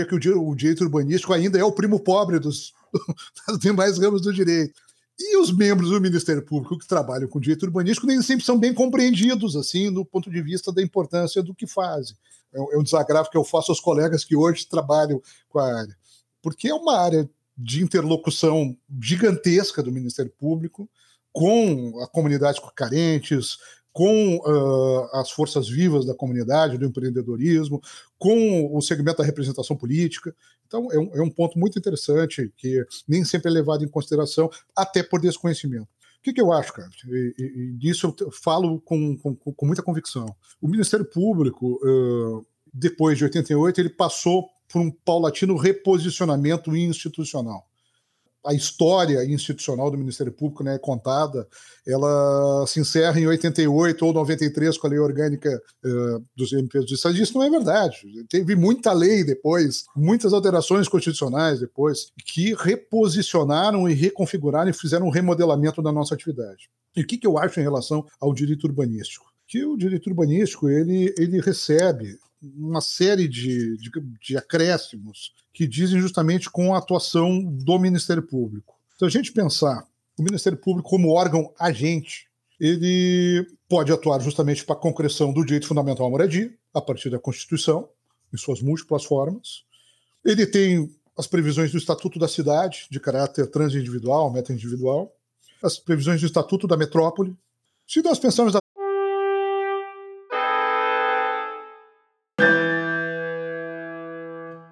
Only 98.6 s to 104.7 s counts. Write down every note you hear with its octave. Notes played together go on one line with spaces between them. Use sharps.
G4
C4 D#4 G#4 A4 B4
E3 G6 A6